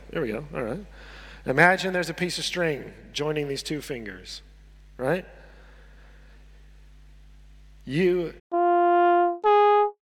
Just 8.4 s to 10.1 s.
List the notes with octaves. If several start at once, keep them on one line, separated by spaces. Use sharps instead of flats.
F4
G#4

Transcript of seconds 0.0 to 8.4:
There we go. All right. Imagine there's a piece of string joining these two fingers, right? you,